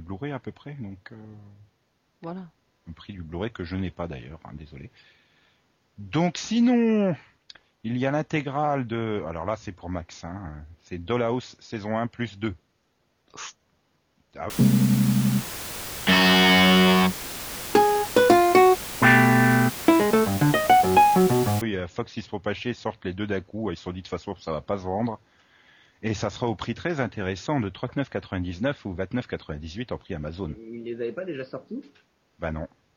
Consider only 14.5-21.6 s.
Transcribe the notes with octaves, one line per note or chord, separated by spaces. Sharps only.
C3 G3 G#3 A#3
F#2 F#4
G#4
B4
F4
F#4
B2 A3 G4
E4
G#3
A3
G2
D3
D#5
F#5
F#2
G#5
F#3
B2
G#2